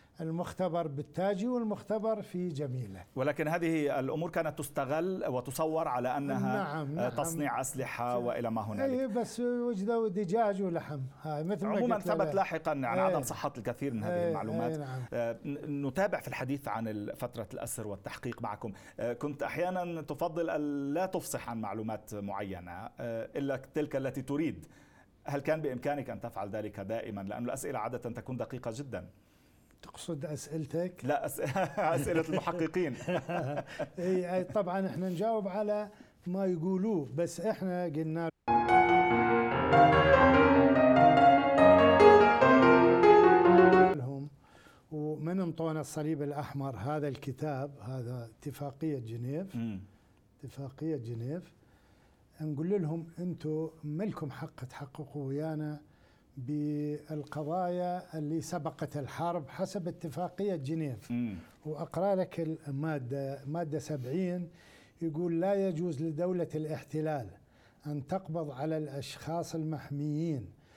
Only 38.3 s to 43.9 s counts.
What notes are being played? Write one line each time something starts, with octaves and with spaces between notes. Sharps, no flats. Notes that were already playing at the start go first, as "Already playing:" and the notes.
A#2 G#5
F3 F#5
F3 F#5
A#2
A#3
F1
D#3 F5
D#2 C#5
F2 C5
C#4 A#4
C3
C3 D#5
D#3 F5
C#4 F5
C#4
F#2 D#5
A#3 C#5
A#3 G#4
A#3 A#4
C3 C5
F3 A#4
F3
F3 G#4
F3 F#4
F#3 F4
F#4
F#3
F#4